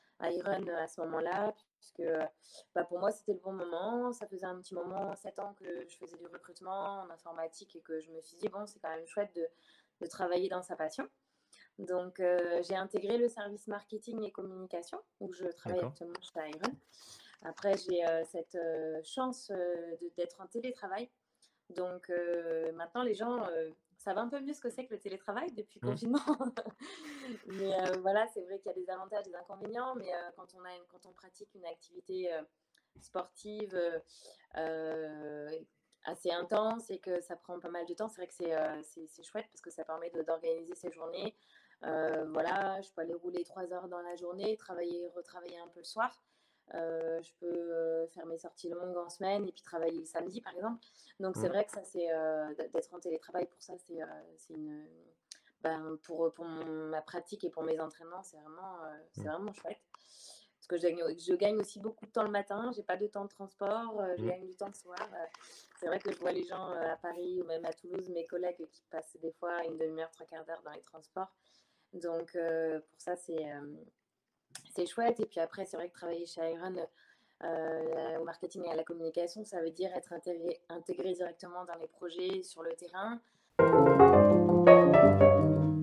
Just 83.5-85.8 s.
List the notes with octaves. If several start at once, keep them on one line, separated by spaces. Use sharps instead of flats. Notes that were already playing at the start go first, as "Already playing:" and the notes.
E3 A#4 C5
A4 B4
C#3
A#4 C5
F#2 F#4 G#4
G#2 C5 D5
F3
F3
F3 C#5 D#5
D3
D5 E5
G2
G2 C#5 D#5
D#3
D#3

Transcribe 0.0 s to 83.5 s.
Iron à ce moment-là, puisque bah, pour moi, c'était le bon moment. Ça faisait un petit moment, 7 ans, que je faisais du recrutement en informatique et que je me suis dit, bon, c'est quand même chouette de, de travailler dans sa passion. Donc, j'ai intégré le service marketing et communication, où je travaille actuellement chez Iron. Après, j'ai euh, cette euh, chance euh, d'être en télétravail. Donc maintenant, les gens savent un peu mieux ce que c'est que le télétravail depuis le mmh. confinement. mais voilà, c'est vrai qu'il y a des avantages, des inconvénients, mais quand, on a quand on pratique une activité sportive assez intense et que ça prend pas mal de temps, c'est vrai que c'est chouette parce que ça permet d'organiser ses journées. voilà, je peux aller rouler trois heures dans la journée, travailler, retravailler un peu le soir. Euh, je peux euh, faire mes sorties longues en semaine et puis travailler le samedi, par exemple. Donc, c'est vrai que ça, c'est euh, d'être en télétravail pour ça, c'est une. Ben, pour, pour ma pratique et pour mes entraînements, c'est vraiment, c'est vraiment chouette. Parce que je gagne, je gagne, aussi beaucoup de temps le matin, j'ai pas de temps de transport, je gagne du temps le soir. c'est vrai que je vois les gens à Paris ou même à Toulouse, mes collègues qui passent des fois une demi-heure, trois quarts d'heure dans les transports. Donc, pour ça, c'est c'est chouette. Et puis après, c'est vrai que travailler chez Iron euh, au marketing et à la communication, ça veut dire être intégré, directement dans les projets sur le terrain.